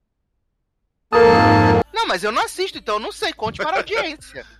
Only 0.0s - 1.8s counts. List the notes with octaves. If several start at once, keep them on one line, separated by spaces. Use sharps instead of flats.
F2 G#2 A#3 A4 A#4 A5 D#6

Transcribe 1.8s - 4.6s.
Não, mas eu não assisto, então eu não sei. Conte para a audiência.